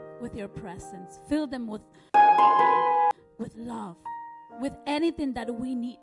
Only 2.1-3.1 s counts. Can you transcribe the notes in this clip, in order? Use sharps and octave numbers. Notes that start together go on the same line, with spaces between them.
G#5
C6
B4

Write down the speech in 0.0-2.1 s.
with your presence. Fill them with,